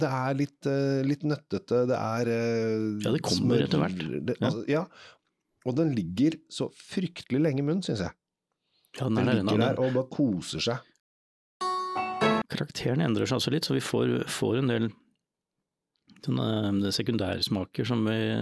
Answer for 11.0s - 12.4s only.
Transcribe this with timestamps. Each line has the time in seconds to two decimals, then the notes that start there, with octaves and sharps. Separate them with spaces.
11.61 F#4
11.95 F#5 C#6 E7
12.21 E2 A3 F4 C#5 E5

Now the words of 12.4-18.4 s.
Karakteren endrer seg også litt, så vi får, får en del sånne sekundærsmaker, som vi